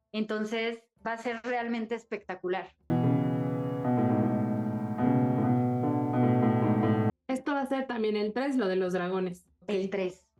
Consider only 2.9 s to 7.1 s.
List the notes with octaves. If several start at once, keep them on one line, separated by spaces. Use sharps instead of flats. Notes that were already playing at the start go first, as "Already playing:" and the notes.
Already playing: B2 E3
C#3
B2
A2
G#2
A2
B2
C#3
A2
B2
D3
B2
A2
A2
G#2
A2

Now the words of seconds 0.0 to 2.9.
Entonces, va a ser realmente espectacular.